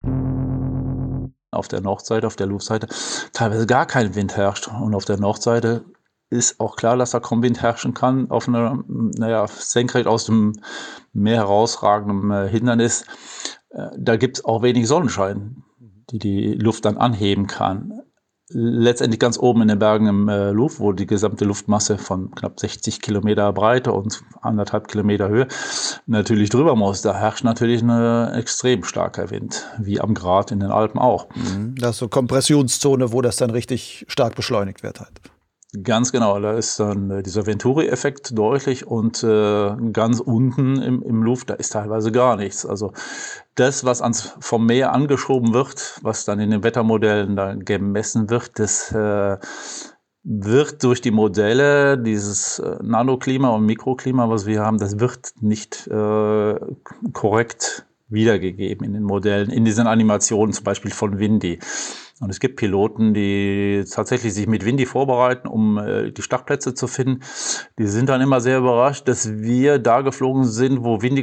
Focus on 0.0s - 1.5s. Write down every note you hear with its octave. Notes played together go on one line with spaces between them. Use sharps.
F#1 C3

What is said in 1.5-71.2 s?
auf der Nordseite, auf der Luftseite teilweise gar kein Wind herrscht und auf der Nordseite ist auch klar, dass da kaum Wind herrschen kann auf einer, naja, senkrecht aus dem Meer herausragenden äh, Hindernis. Äh, da gibt es auch wenig Sonnenschein, die die Luft dann anheben kann. Letztendlich ganz oben in den Bergen im äh, Luft, wo die gesamte Luftmasse von knapp 60 Kilometer Breite und anderthalb Kilometer Höhe natürlich drüber muss. Da herrscht natürlich ein extrem starker Wind, wie am Grat in den Alpen auch. Mhm. Das ist so Kompressionszone, wo das dann richtig stark beschleunigt wird halt. Ganz genau, da ist dann äh, dieser Venturi-Effekt deutlich und äh, ganz unten im, im Luft, da ist teilweise gar nichts. Also das, was ans, vom Meer angeschoben wird, was dann in den Wettermodellen da gemessen wird, das äh, wird durch die Modelle, dieses äh, Nanoklima und Mikroklima, was wir haben, das wird nicht äh, korrekt wiedergegeben in den Modellen, in diesen Animationen zum Beispiel von Windy. Und es gibt Piloten, die tatsächlich sich mit Windy vorbereiten, um äh, die Startplätze zu finden. Die sind dann immer sehr überrascht, dass wir da geflogen sind, wo Windy